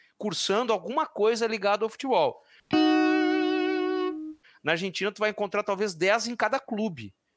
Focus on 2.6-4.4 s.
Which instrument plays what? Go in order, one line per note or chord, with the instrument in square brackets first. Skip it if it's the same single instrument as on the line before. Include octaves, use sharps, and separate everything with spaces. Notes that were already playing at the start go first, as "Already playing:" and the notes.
[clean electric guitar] D#4 [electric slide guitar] F#4